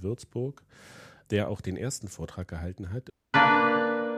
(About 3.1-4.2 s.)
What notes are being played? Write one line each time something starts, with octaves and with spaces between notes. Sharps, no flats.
A#3 D4 B4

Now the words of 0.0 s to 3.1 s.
Würzburg, der auch den ersten Vortrag gehalten hat.